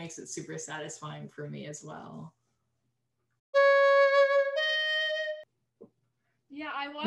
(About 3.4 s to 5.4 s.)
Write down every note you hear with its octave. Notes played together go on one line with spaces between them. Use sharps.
C#5
D#5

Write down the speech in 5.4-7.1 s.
Yeah, I watched